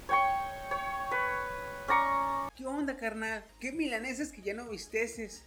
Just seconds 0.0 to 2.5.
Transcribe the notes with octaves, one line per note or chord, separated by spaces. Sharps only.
C#5 G5 C#6
C#5
B4
C#4 D5 A#5 C#6